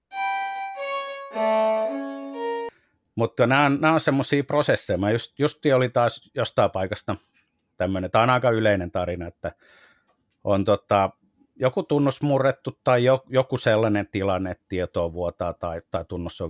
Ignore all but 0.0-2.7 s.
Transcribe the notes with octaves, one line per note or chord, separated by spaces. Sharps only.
G5 B5
C#5 C#6
A3 D5
C#4
A#4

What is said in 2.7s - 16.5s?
Mutta nämä on, nämä on semmoisia prosesseja. Mä just, justi oli taas jostain paikasta tämmöinen, tämä on aika yleinen tarina, että on tota, joku tunnus murrettu tai jo, joku sellainen tilanne, että tietoa vuotaa tai, tai tunnus on